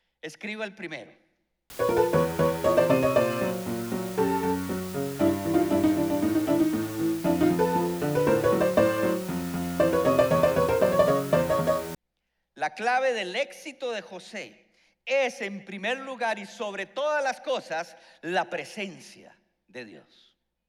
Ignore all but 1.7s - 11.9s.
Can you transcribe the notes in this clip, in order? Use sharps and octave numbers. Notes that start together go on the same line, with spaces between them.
B4 C#5
F3 A#4
A4 B4
E2 B4 C#5
E2 B4 C#5
F3 C#5 D#5
C5 D5
C3 C5 D5
C#5 D#5
A#2 C5 D5
F#3
A#2
F#3
F#2 G4 A4
F#2
F#3
C#3
G2 D4 E4
E3
D#4 F4
G2 D4 E4
D#4
E3 D4
D4
A2 D#4
D#4
E3 D4 E4
D#4
A2
E3
F2 D4 E4
D#4 F4
F2
A4 B4
F3
D3
B4
A2 A#4 C5
B4 C#5
F#3
C5 D5
A2 C5 D5
F#3
F2
F2
E3 C5 D5
B4 C#5
C3 C#5 D#5
C5 D5
E2 C#5 D#5
C5 D5
E2 B4 C#5
A#4 C5
F#3 C5 D5
C#5
D5
C#3 C#5 D#5
E2 C5 D5
C#5 D#5
E2
C#5 D#5